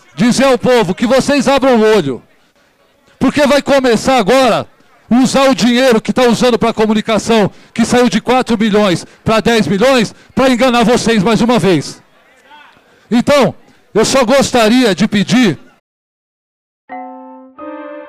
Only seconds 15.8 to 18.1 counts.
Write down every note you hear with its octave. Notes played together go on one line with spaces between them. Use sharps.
C4 F#5 A5 A#6
D4 D#4 C5 D5 D#6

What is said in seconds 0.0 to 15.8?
dizer ao povo que vocês abram o olho, porque vai começar agora usar o dinheiro que está usando para comunicação, que saiu de 4 milhões para 10 milhões, para enganar vocês mais uma vez. Então, eu só gostaria de pedir,